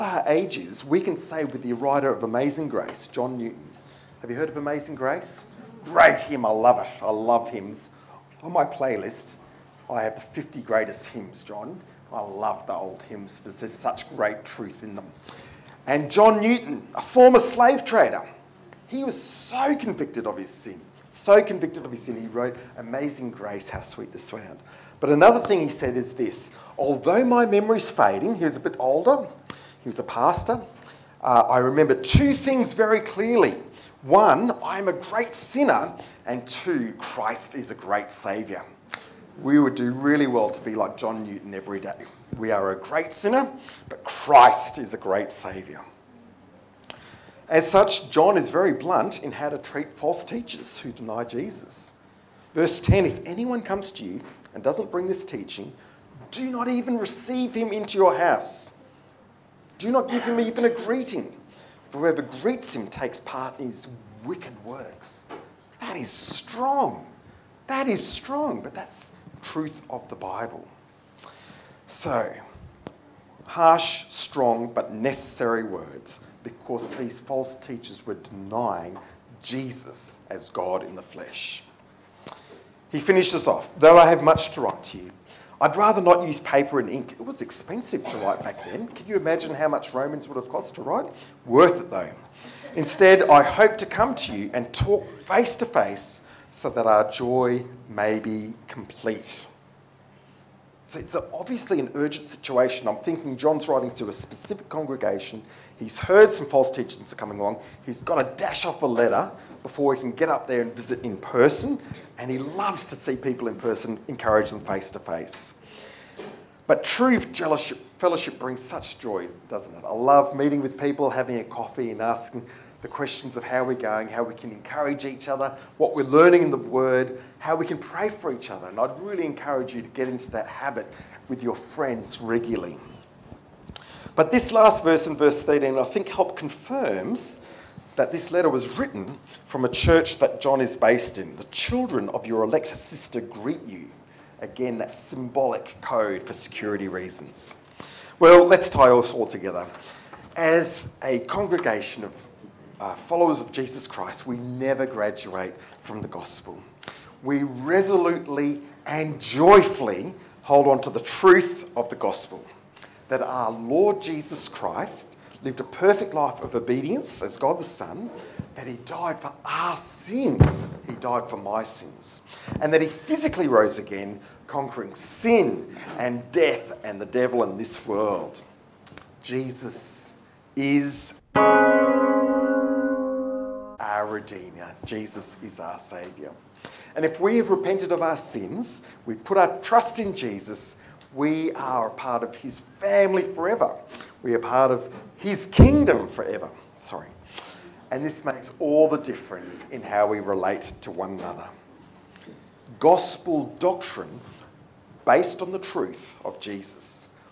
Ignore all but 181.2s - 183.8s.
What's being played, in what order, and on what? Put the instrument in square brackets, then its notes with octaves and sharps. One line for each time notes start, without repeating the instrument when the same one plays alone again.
[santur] G#3 C#6 [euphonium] C4 [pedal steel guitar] C#4 B4